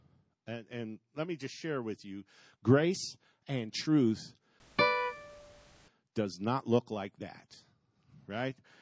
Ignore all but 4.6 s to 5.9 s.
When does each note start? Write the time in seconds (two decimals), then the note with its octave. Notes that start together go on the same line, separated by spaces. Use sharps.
4.79 B4 D5